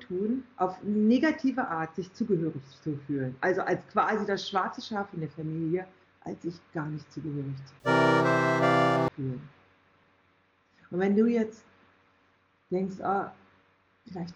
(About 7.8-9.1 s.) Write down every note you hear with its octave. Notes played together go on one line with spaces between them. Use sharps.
C3 E3 A#4 D5
C5 E5
D5 F5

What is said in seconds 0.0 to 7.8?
tun, auf negative Art sich zugehörig zu fühlen. Also als quasi das schwarze Schaf in der Familie, als sich gar nicht zugehörig zu